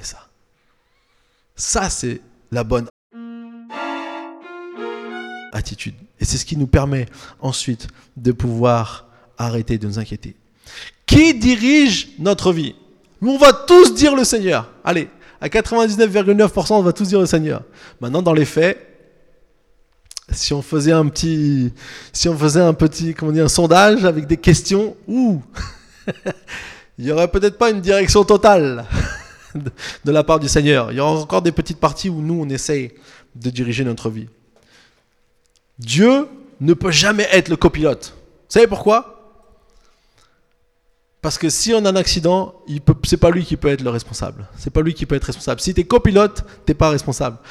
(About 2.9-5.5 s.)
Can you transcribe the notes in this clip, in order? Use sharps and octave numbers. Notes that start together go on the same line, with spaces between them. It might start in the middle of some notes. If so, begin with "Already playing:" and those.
A#3
C#4 E4 D5 F5 A5 A#5
F4
A#3 F4 G#4 A#4
F#5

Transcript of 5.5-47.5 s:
attitude. Et c'est ce qui nous permet ensuite de pouvoir arrêter de nous inquiéter. Qui dirige notre vie? On va tous dire le Seigneur. Allez, à 99,9%, on va tous dire le Seigneur. Maintenant, dans les faits, si on faisait un petit, si on faisait un petit, comment dire, un sondage avec des questions, il y aurait peut-être pas une direction totale. de la part du Seigneur. Il y a encore des petites parties où nous, on essaye de diriger notre vie. Dieu ne peut jamais être le copilote. Vous savez pourquoi? Parce que si on a un accident, ce n'est pas lui qui peut être le responsable. C'est pas lui qui peut être responsable. Si tu es copilote, tu n'es pas responsable.